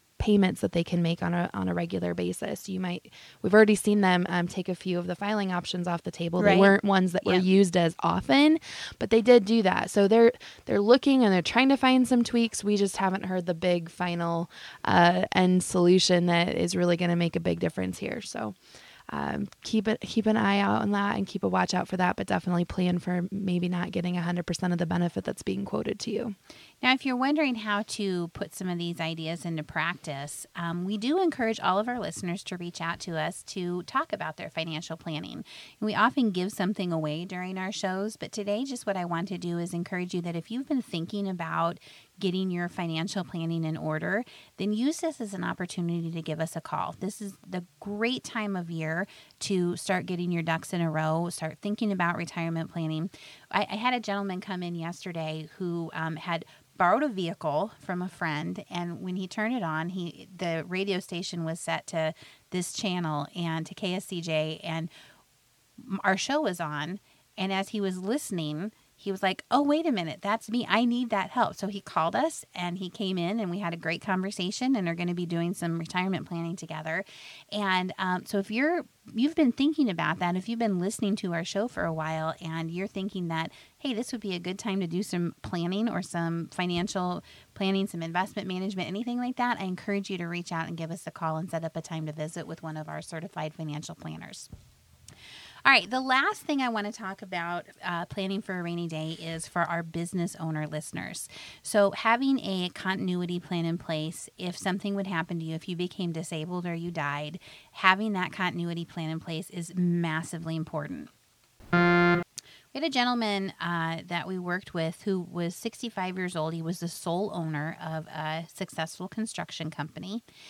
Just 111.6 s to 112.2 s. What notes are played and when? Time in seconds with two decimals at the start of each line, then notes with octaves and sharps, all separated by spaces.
111.73 F3